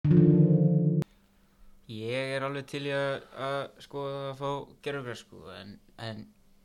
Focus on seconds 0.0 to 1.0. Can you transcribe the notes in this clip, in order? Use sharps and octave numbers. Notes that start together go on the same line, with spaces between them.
D3
F3
D#3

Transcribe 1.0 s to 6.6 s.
Ég er alveg til að, að sko að fá gerðugars sko, en, en